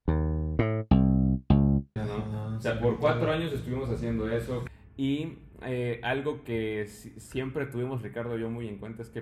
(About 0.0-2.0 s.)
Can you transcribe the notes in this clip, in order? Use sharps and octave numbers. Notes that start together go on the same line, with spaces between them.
D#2
A2
C2
C#2